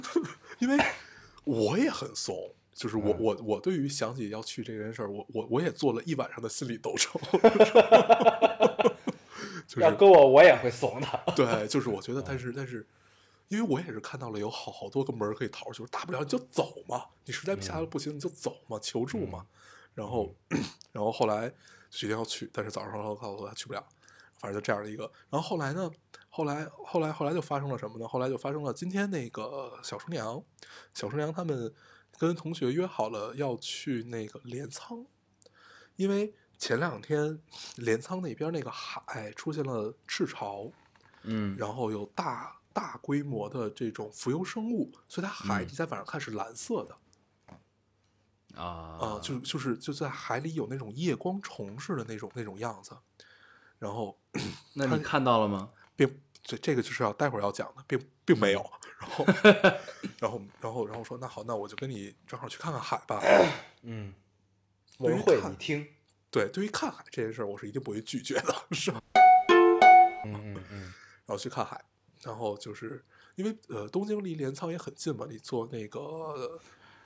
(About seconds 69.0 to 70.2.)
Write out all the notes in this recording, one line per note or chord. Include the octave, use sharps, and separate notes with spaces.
F#5
F4 A4
F#5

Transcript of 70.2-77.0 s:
嗯嗯嗯然后去看海，然后就是因为呃东京离镰仓也很近嘛，你坐那个呃